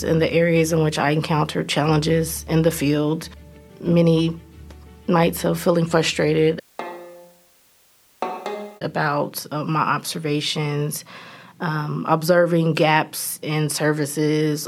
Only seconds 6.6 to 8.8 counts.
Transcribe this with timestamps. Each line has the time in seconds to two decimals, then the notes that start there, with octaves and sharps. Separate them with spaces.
6.79 F3
8.22 F#3
8.46 G#3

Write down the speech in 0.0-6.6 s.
in the areas in which I encountered challenges in the field. Many nights of feeling frustrated